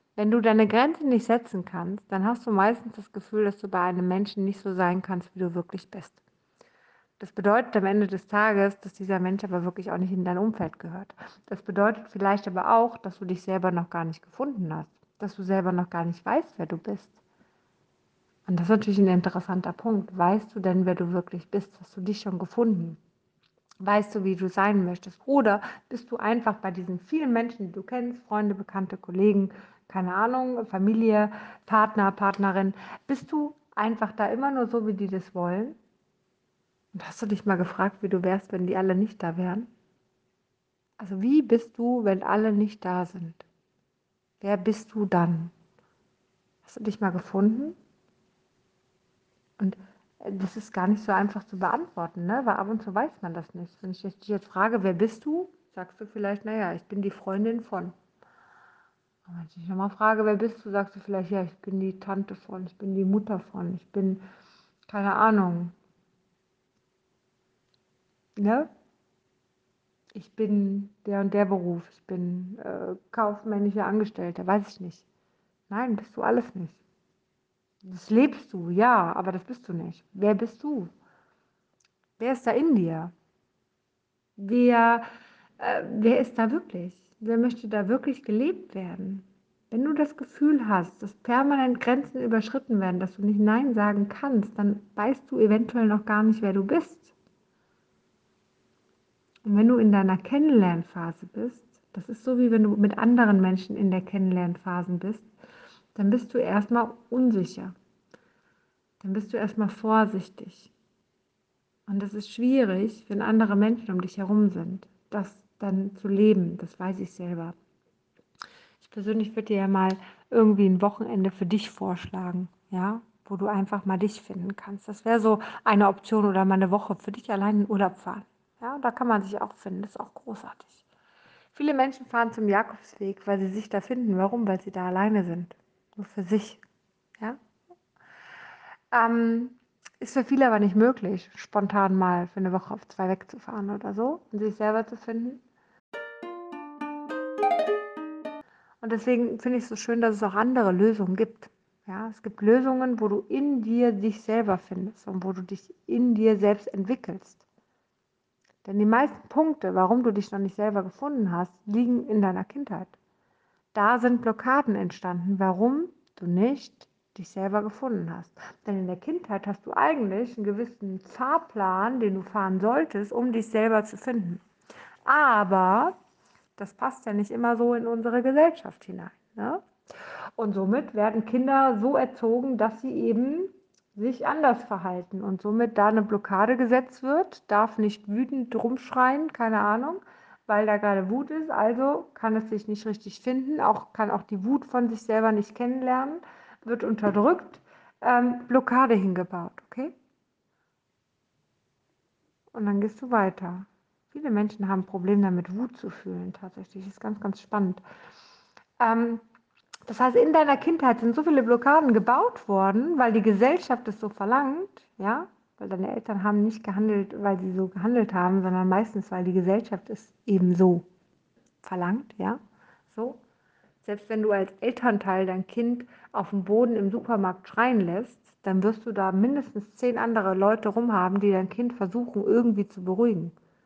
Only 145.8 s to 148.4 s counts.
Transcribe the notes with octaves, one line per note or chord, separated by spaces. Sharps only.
A#4 D5
F4
D4
D4
D#4 C5
G#4 G5
F5
D#5
G#4 D5
D#4
D4 D#5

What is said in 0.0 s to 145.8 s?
wenn du deine Grenze nicht setzen kannst, dann hast du meistens das Gefühl, dass du bei einem Menschen nicht so sein kannst, wie du wirklich bist. Das bedeutet am Ende des Tages, dass dieser Mensch aber wirklich auch nicht in dein Umfeld gehört. Das bedeutet vielleicht aber auch, dass du dich selber noch gar nicht gefunden hast, dass du selber noch gar nicht weißt, wer du bist. Und das ist natürlich ein interessanter Punkt. Weißt du denn, wer du wirklich bist? Hast du dich schon gefunden? Weißt du, wie du sein möchtest? Oder bist du einfach bei diesen vielen Menschen, die du kennst, Freunde, Bekannte, Kollegen, keine Ahnung, Familie, Partner, Partnerin, bist du einfach da immer nur so, wie die das wollen? Und hast du dich mal gefragt, wie du wärst, wenn die alle nicht da wären? Also wie bist du, wenn alle nicht da sind? Wer bist du dann? Hast du dich mal gefunden? Und das ist gar nicht so einfach zu beantworten, ne? weil ab und zu weiß man das nicht. Wenn ich dich jetzt frage, wer bist du, sagst du vielleicht, naja, ich bin die Freundin von. Und wenn ich dich nochmal frage, wer bist du, sagst du vielleicht, ja, ich bin die Tante von, ich bin die Mutter von, ich bin, keine Ahnung. Ne? Ich bin der und der Beruf, ich bin äh, kaufmännischer Angestellter, weiß ich nicht. Nein, bist du alles nicht. Das lebst du, ja, aber das bist du nicht. Wer bist du? Wer ist da in dir? Wer, äh, wer ist da wirklich? Wer möchte da wirklich gelebt werden? Wenn du das Gefühl hast, dass permanent Grenzen überschritten werden, dass du nicht Nein sagen kannst, dann weißt du eventuell noch gar nicht, wer du bist. Und wenn du in deiner Kennenlernphase bist, das ist so wie wenn du mit anderen Menschen in der Kennenlernphase bist, dann bist du erstmal unsicher. Dann bist du erstmal vorsichtig. Und es ist schwierig, wenn andere Menschen um dich herum sind, das dann zu leben. Das weiß ich selber. Ich persönlich würde dir ja mal irgendwie ein Wochenende für dich vorschlagen, ja, wo du einfach mal dich finden kannst. Das wäre so eine Option oder mal eine Woche für dich allein in Urlaub fahren. Ja, da kann man sich auch finden. Das ist auch großartig. Viele Menschen fahren zum Jakobsweg, weil sie sich da finden. Warum? Weil sie da alleine sind nur für sich. Ja? Ähm, ist für viele aber nicht möglich, spontan mal für eine Woche auf zwei wegzufahren oder so und sich selber zu finden.